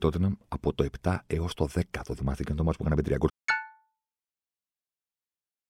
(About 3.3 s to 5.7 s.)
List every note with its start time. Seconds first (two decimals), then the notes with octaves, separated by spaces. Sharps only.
3.48 A5 F6 F#6 A6 C#7